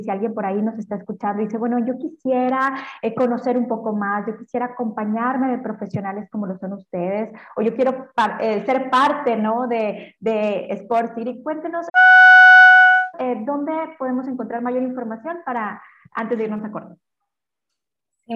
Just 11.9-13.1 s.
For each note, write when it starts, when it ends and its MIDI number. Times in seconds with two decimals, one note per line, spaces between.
11.96 13.05 78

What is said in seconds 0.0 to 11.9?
Si alguien por ahí nos está escuchando y dice, bueno, yo quisiera eh, conocer un poco más, yo quisiera acompañarme de profesionales como lo son ustedes, o yo quiero eh, ser parte ¿no? de, de Sport City. Cuéntenos